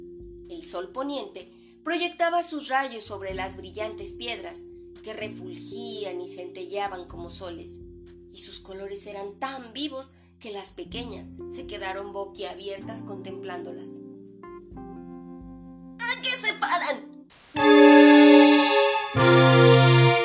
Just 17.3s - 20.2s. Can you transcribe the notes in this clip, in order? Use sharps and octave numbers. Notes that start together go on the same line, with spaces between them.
D4 G#4 C#5 A5 A6
C3 C4 F4 A#4 C5 D6